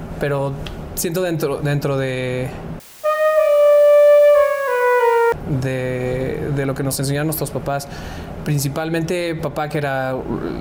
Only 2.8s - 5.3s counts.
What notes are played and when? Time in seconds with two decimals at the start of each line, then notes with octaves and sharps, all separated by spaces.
3.04 D#5
3.37 D5
4.35 C#5
4.68 B4
5.00 A#4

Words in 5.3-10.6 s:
de, lo que nos enseñaron nuestros papás, principalmente papá que era